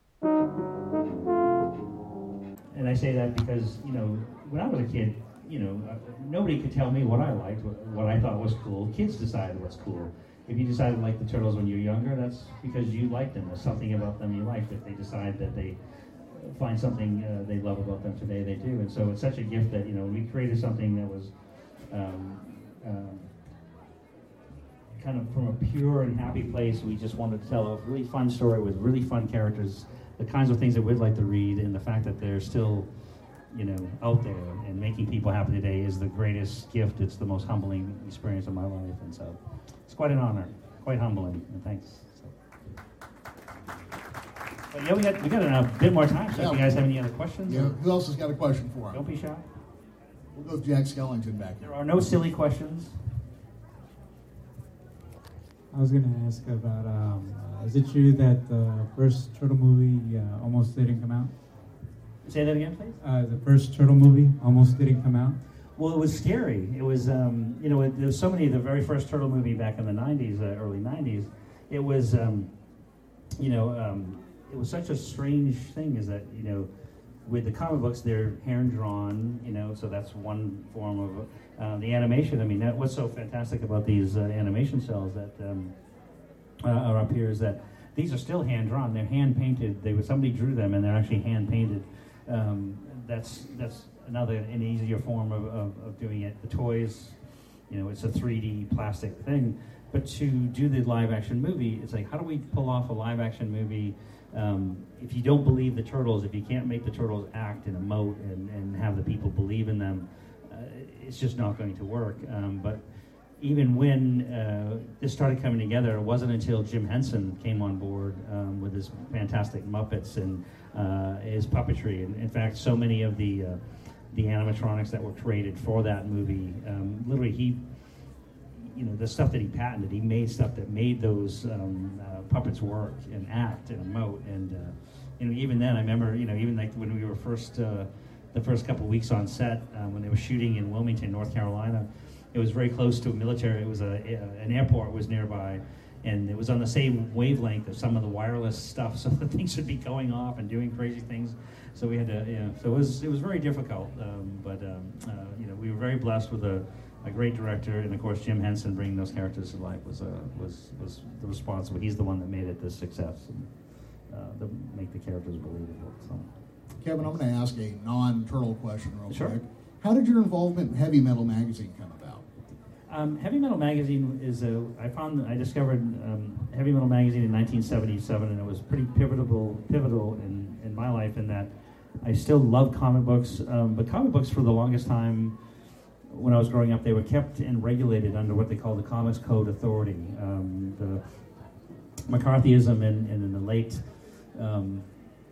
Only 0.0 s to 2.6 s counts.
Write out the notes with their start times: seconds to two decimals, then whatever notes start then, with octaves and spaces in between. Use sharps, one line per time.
0.23 F#3 D#4
0.40 G1
0.58 F#3
0.74 G2
0.92 A3 D#4
1.09 F2
1.26 A3 F4
1.44 C3
1.60 A#1
1.78 G#2
1.95 G#2
2.13 G3
2.30 G2